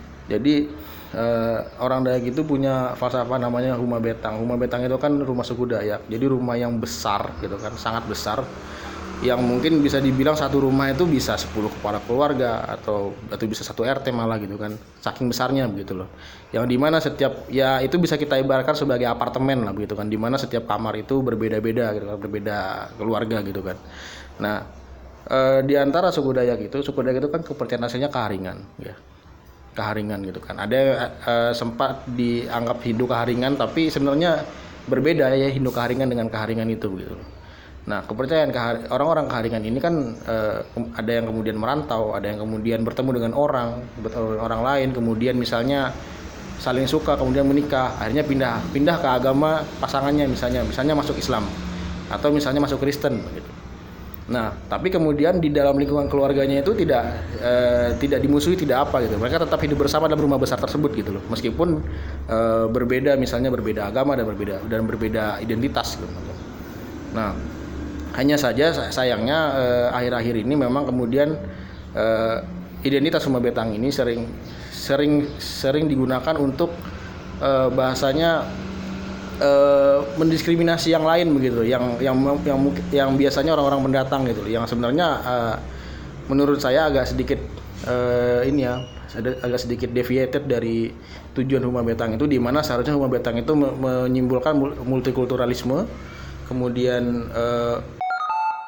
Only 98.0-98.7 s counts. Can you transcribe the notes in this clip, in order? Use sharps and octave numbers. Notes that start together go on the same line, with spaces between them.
F#5
F6
D#6
A5